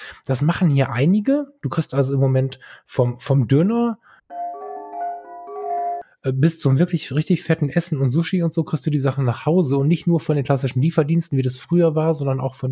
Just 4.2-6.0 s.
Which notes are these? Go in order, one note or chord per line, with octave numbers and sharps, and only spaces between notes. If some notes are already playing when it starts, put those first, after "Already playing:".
D#4 C#5 F5
G#4
D#5 F#5
D#4
F5 G#5
C5
F4
G#4
F#5
F5
F4 D#5
C#5 F5
D#5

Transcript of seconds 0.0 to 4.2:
das machen hier einige. Du kriegst also im Moment vom, vom Döner